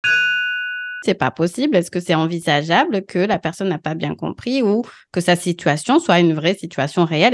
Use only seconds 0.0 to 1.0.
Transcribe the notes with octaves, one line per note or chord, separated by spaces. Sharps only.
F#6 G#6 D#7 F7